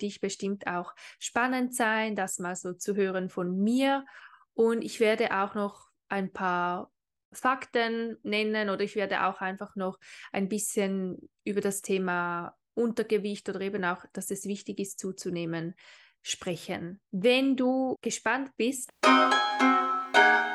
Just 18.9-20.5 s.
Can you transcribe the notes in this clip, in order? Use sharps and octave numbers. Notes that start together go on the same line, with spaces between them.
C4 D#4 F#4 D#5
G#5
C4 F#4
A#3 D#4 G#4 F#5